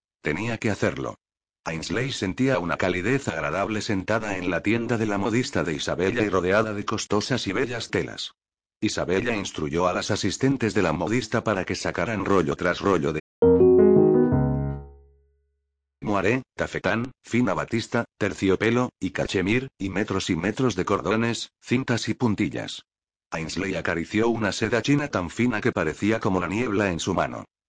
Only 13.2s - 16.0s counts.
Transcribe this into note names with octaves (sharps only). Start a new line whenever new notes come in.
F2 A#4
F2 F#4
G#3
D#3
B3
C#2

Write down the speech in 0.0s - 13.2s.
Tenía que hacerlo. Ainsley sentía una calidez agradable sentada en la tienda de la modista de Isabella y rodeada de costosas y bellas telas. Isabella instruyó a las asistentes de la modista para que sacaran rollo tras rollo de